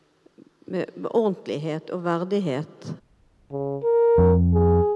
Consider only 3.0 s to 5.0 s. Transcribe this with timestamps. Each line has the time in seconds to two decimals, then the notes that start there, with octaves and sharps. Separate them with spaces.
3.51 C#3
3.83 A#4
4.18 F2
4.54 G#4